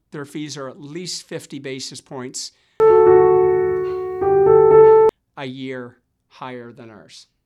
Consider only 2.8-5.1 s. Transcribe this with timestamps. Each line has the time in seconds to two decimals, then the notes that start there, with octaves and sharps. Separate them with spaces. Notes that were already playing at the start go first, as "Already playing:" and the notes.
Already playing: A4
2.90 F#4
3.06 F#4
4.21 G4
4.46 A4
4.71 A4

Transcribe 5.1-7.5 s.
a year higher than ours.